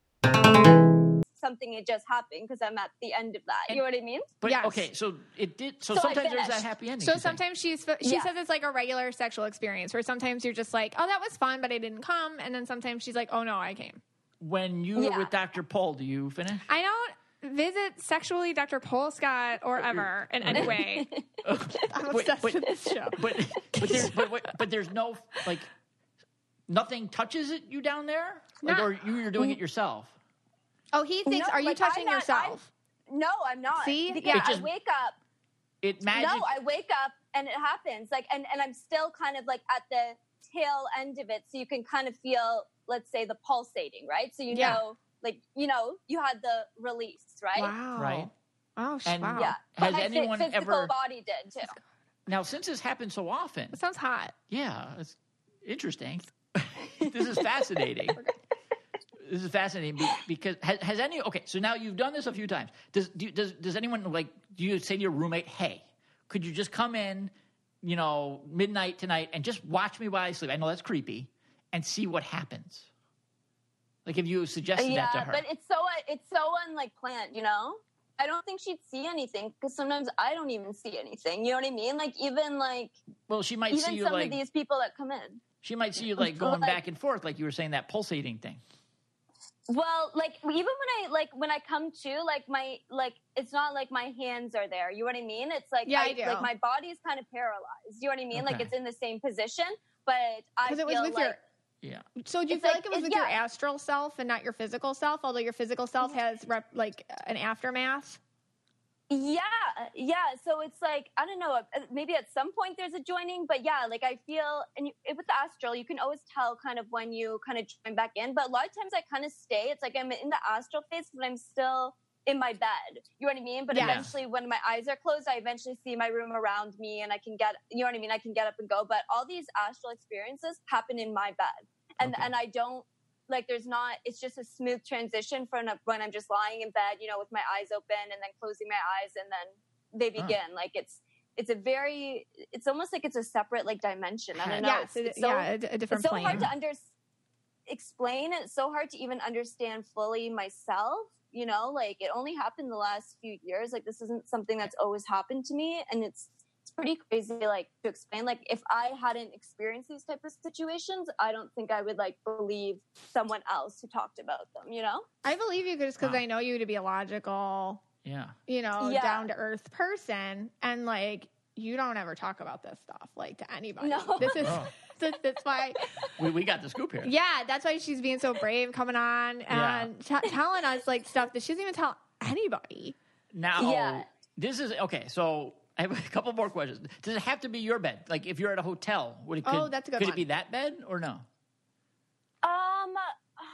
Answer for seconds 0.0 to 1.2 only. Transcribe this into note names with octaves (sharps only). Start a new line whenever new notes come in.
C3
A3
A3
G#3
E3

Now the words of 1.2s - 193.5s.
something it just happened because I'm at the end of that. you know what I mean? But Yes. okay, so it did. So, So sometimes there's that happy ending. So you say. sometimes she's she Yeah. says it's like a regular sexual experience where sometimes you're just like, oh, that was fun, but I didn't come, and then sometimes she's like, oh no, I came. when you were Yeah. with Dr. Pol, do you finish? I don't visit sexually Dr. Pol Scott or ever in any way. I'm obsessed but- with this show. But but there's but, but there's no like nothing touches it you down there, like, Not- or you, you're doing it yourself. Oh, he thinks, No, are you like, touching I'm yourself? No, I'm not. See? Because Yeah. It just- I wake up It magic. No, I wake up and it happens. Like, and, and I'm still kind of like at the tail end of it. So you can kind of feel, let's say, the pulsating, right? So you Yeah. know, like, you know, you had the release, right? Wow. Right. Oh, And- wow. Yeah. Has But my phy- anyone physical ever- body did too. now since this happens so often, it sounds hot. yeah, it's interesting. this is fascinating. This is fascinating because has, has any okay? So now you've done this a few times. Does do, does does anyone like? Do you say to your roommate, "Hey, could you just come in, you know, midnight tonight and just watch me while I sleep?" I know that's creepy, and see what happens. Like if you suggested that to her, but it's so it's so unlike planned, you know. I don't think she'd see anything because sometimes I don't even see anything. You know what I mean? Like even like well, she might even see you some like of these people that come in. she might see you like going Like- back and forth, like you were saying that pulsating thing. Well, like even when I like when I come to like my like it's not like my hands are there. You know what I mean? It's like Yeah, I do. like my body is kind of paralyzed. You know what I mean? Like it's in the same position, but I Because feel it was with like your. Yeah. So do you It's feel like- like, it was it's- with your astral self and not your physical self? Although your physical self has rep, like an aftermath. Yeah, yeah. So it's like I don't know. uh, Maybe at some point there's a joining, but yeah, like I feel, and you, with the astral, you can always tell kind of when you kind of join back in. But a lot of times I kind of stay. It's like I'm in the astral phase, but I'm still in my bed. You know what I mean? But Yeah. eventually, when my eyes are closed, I eventually see my room around me, and I can get, you know what I mean? I can get up and go. But all these astral experiences happen in my bed, and Okay. and I don't like there's not it's just a smooth transition from when i'm just lying in bed you know with my eyes open and then closing my eyes and then they Huh. begin. Like it's it's a very it's almost like it's a separate like dimension. I don't know. yes, it's, it's so, yeah, a, a different it's so plane. hard to under explain. It's so hard to even understand fully myself you know? Like it only happened the last few years. Like this isn't something that's always happened to me and it's it's pretty crazy like to explain like if i hadn't experienced these type of situations i don't think i would like believe someone else who talked about them you know I believe you just because Wow. I know you to be a logical, Yeah. you know, Yeah. down to earth person, and like you don't ever talk about this stuff like to anybody. No. This is Oh. this, that's why. We, we got the scoop here. Yeah, that's why she's being so brave coming on and t- telling us like stuff that she doesn't even tell anybody. Now, Yeah. this is okay. So I have a couple more questions. Does it have to be your bed? Like if you're at a hotel, would it? Could, Oh, that's a good Could one. it be that bed or no? um